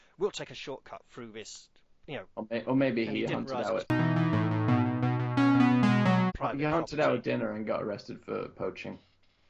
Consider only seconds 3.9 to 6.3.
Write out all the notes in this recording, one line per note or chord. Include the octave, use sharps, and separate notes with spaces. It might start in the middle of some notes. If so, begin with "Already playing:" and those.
Already playing: B2 D#4
E3
E3
A2
A2
B2
B2
B2
B2
B2 C#4
B2
B3
B2
G#3
B2
B2 F#3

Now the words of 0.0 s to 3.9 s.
we'll take a shortcut through this you know or, may, or maybe he, he hunted out.